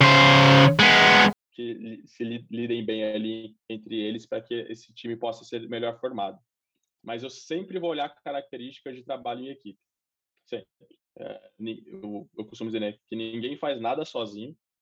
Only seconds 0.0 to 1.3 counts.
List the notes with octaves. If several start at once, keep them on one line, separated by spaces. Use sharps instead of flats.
C#3 C5
G#3 B3